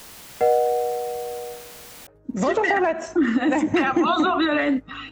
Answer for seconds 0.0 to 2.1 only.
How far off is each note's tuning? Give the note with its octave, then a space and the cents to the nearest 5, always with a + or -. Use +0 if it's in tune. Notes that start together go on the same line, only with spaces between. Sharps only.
B4 -45 D#5 -25 F#5 +0